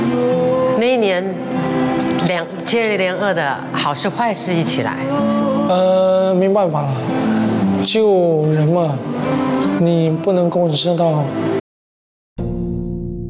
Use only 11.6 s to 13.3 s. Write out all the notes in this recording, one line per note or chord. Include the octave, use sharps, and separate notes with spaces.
D1 A#2 F3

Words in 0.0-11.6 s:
那一年，两接连二的好事坏事一起来。呃，没办法了，救人嘛，你不能够知道